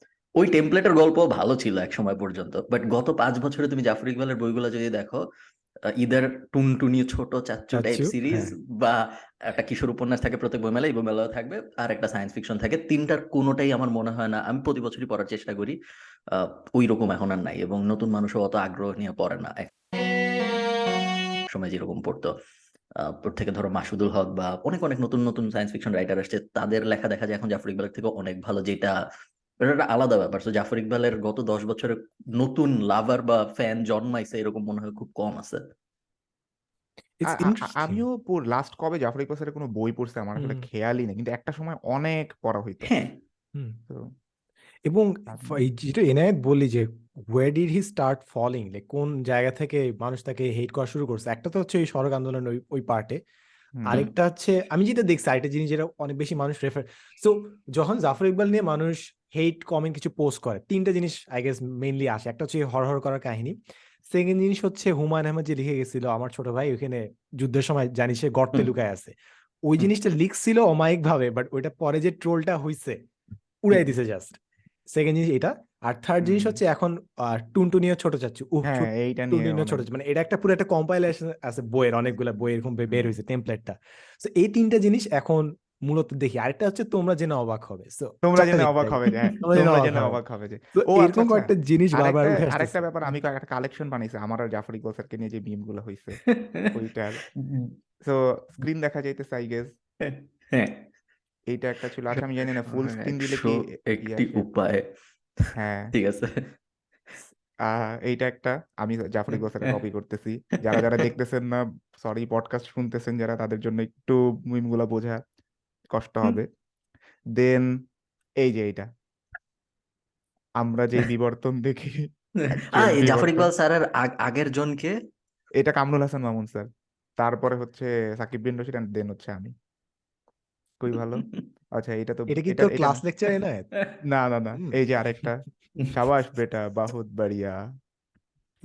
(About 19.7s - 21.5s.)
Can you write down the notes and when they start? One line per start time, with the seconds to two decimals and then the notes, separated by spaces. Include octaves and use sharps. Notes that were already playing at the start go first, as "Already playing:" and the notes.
19.93 F#3 B3
20.39 G#3 A#3
20.86 F#3 F#4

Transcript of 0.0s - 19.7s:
ওই টেমপ্লেটের গল্প ভালো ছিল এক সময় পর্যন্ত বাট গত পাঁচ বছরে তুমি জাফর ইকবালের বইগুলো যদি দেখো ইদার টুনটুনি ছোট চাচ্চু টাইপ সিরিজ। বা একটা কিশোর উপন্যাস থাকে প্রত্যেক বইমেলায় এই বইমেলাও থাকবে আর একটা সায়েন্স ফিকশন থাকে তিনটার কোনোটাই আমার মনে হয় না আমি প্রতি বছরই পড়ার চেষ্টা করি আহ, ওই রকম এখন আর নাই এবং নতুন মানুষও অত আগ্রহ নিয়ে পড়ে না এক